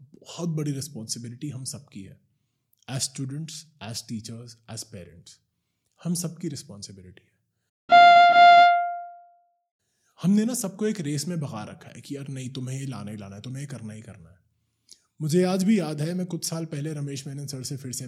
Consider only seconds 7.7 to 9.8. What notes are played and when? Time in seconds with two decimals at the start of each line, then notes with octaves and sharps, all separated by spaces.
7.91 F5
8.32 F5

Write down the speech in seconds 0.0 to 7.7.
बहुत बड़ी रिस्पॉन्सिबिलिटी हम सबकी है। As students as teachers as parents हम सबकी रिस्पॉन्सिबिलिटी है।